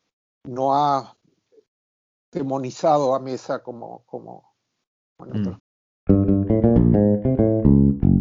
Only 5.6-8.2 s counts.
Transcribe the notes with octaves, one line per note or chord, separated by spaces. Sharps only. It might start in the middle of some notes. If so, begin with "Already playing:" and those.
G2
G2
A2
A#2
A#1
G#2
C3
A2
C#2
F#1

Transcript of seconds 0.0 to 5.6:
no ha demonizado a Mesa como, como en otros mm.